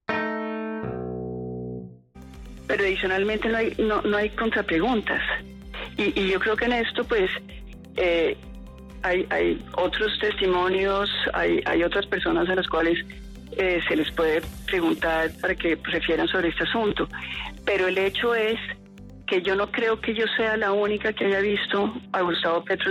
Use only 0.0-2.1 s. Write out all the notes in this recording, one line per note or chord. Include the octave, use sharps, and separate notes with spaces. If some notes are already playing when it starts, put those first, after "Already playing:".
A3 D#4
B1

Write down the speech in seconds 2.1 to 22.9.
pero adicionalmente no hay, no, no hay contrapreguntas. Y, yo creo que en esto, pues, eh, hay, otros testimonios, hay, hay otras personas a las cuales eh, se les puede preguntar para que refieran sobre este asunto. Pero el hecho es que yo no creo que yo sea la única que haya visto a Gustavo Petro